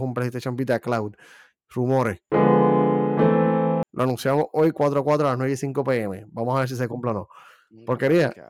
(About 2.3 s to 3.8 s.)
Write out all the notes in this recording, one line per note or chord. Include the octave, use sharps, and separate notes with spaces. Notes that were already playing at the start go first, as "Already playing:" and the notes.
D3 F3 G#3 B3
E3 A3 C4